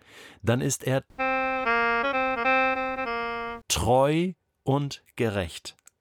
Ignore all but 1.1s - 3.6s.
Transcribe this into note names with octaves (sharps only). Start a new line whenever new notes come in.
C4
A#3
C#4
C4
A#3
C4
C4
C4
A#3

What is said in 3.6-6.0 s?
treu und gerecht.